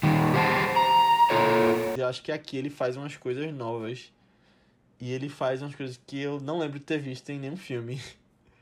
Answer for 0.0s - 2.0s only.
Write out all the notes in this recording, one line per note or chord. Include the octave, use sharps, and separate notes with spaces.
D#3 G3
G4 G#4 C5 D#5 A5
A#5
F4 A4 C#5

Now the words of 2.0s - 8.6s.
E eu acho que aqui ele faz umas coisas novas. E ele faz umas coisas que eu não lembro de ter visto em nenhum filme.